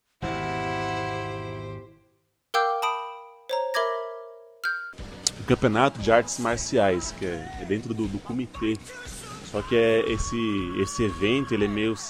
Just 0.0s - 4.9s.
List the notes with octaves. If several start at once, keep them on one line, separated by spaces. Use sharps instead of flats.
G#1 E2 B2 E4 G4 C5 F#5
A#4 F5 G5 D6 E6 G6
A5 B5 D#6 D7
C5 C#5 A#5
A#4 E5 B5 D6 G#6 A#6
F6 G6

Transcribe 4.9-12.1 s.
um campeonato de artes marciais, que é, é dentro do, do comitê. Só que é esse, esse evento ele é meio.